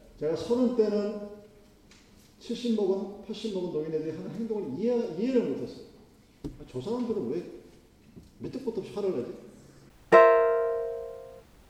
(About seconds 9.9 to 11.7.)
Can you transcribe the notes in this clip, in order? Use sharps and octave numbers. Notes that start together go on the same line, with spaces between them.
F4 A#4 C5 E5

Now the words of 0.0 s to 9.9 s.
제가 서른 때는 70 먹은 80 먹은 노인애들이 하는 행동을 이해, 이해를 못했어요. 저 사람들은 왜 밑도 끝도 없이 화를 내지?